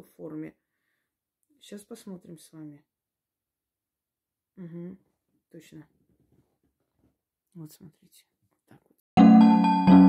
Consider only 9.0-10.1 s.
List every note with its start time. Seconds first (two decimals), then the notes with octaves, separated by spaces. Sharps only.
9.17 F#3 A3 C#4 F#5
9.41 A5
9.64 A5
9.87 F#3 A3 C#4 A5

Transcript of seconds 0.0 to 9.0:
в форме. Сейчас посмотрим с вами. Угу, точно. Вот смотрите. Так вот